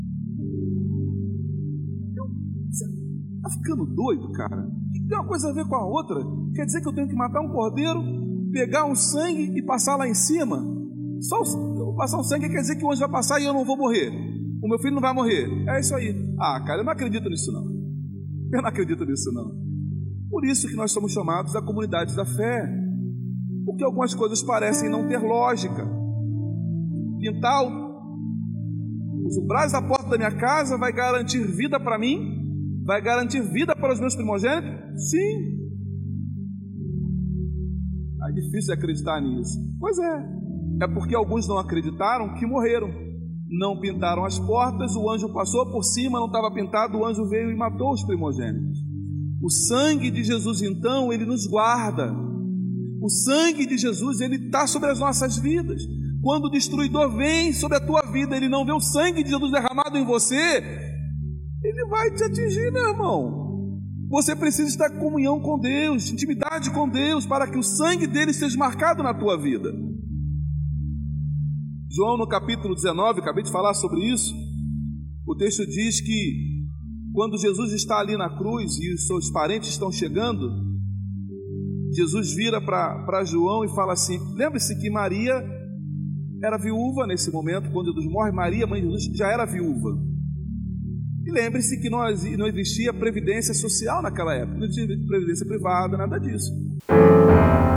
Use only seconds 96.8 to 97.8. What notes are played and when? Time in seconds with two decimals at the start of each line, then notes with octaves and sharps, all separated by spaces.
96.89 F#2 E3 A3 C4
97.28 F#1 E2 C3 E3 C4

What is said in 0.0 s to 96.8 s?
Está ficando doido, cara? Tem uma coisa a ver com a outra? Quer dizer que eu tenho que matar um cordeiro, pegar um sangue e passar lá em cima? Só o, passar o sangue quer dizer que o anjo vai passar e eu não vou morrer. O meu filho não vai morrer. É isso aí. Ah, cara, eu não acredito nisso não. Eu não acredito nisso não. Por isso que nós somos chamados da comunidade da fé. Porque algumas coisas parecem não ter lógica. Pintar os umbrais da porta da minha casa vai garantir vida para mim? Vai garantir vida para os meus primogênitos? Sim. É difícil acreditar nisso. Pois é. É porque alguns não acreditaram que morreram. Não pintaram as portas, o anjo passou por cima, não estava pintado, o anjo veio e matou os primogênitos. O sangue de Jesus, então, ele nos guarda. O sangue de Jesus, ele está sobre as nossas vidas. Quando o destruidor vem sobre a tua vida, ele não vê o sangue de Jesus derramado em você, ele vai te atingir, meu irmão. Você precisa estar em comunhão com Deus, intimidade com Deus, para que o sangue dele seja marcado na tua vida. João, no capítulo 19, acabei de falar sobre isso. O texto diz que quando Jesus está ali na cruz e os seus parentes estão chegando, Jesus vira para João e fala assim: lembre-se que Maria era viúva nesse momento, quando Jesus morre, Maria, mãe de Jesus, já era viúva. E lembre-se que não existia previdência social naquela época, não tinha previdência privada, nada disso.